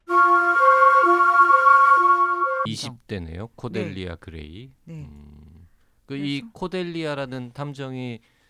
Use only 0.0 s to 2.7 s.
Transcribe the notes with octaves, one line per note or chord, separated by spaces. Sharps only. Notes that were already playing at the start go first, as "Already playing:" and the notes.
F4 C#6 F6
C5
F4
C5
F4
C5